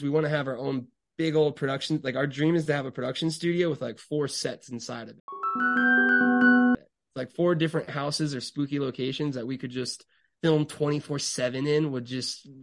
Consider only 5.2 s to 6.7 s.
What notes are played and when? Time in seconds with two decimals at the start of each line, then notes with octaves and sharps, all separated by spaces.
5.28 G4 C#6
5.43 E6
5.55 B3 F#6
5.76 B3 G6
5.98 G4
6.09 F#6
6.21 B3
6.41 B3 F#6